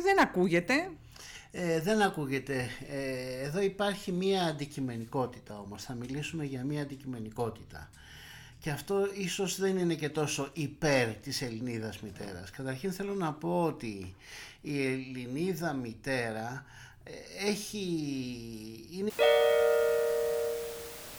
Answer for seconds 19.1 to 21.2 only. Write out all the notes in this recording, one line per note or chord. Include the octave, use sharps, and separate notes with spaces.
A#4 D5 D#5 F#5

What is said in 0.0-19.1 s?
δεν ακούγεται ε, δεν ακούγεται. Ε, εδώ υπάρχει μία αντικειμενικότητα όμως. Θα μιλήσουμε για μία αντικειμενικότητα. Και αυτό ίσως δεν είναι και τόσο υπέρ της Ελληνίδας μητέρας. Καταρχήν θέλω να πω ότι η Ελληνίδα μητέρα ε, έχει, είναι